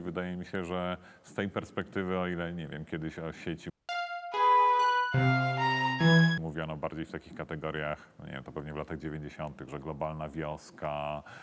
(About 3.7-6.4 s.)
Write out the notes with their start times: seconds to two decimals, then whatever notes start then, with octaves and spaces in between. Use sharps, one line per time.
3.89 F5
4.34 G#4 B4
4.79 F#6
5.14 C3 F5
5.59 A#5
6.00 E3 G#6